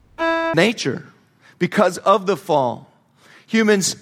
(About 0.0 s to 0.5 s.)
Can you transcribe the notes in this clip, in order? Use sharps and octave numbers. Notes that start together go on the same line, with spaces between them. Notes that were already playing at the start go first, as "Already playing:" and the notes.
E4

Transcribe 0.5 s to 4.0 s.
nature, because of the fall, humans'